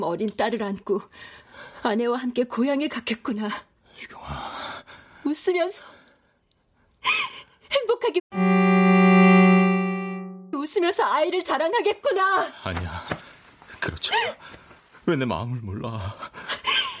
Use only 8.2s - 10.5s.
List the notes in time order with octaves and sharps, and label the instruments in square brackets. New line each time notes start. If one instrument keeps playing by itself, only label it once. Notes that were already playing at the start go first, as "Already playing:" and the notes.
[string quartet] F#3 G4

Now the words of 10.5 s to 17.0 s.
웃으면서 아이를 자랑하겠구나. 아니야. 않아. 왜내 마음을 몰라.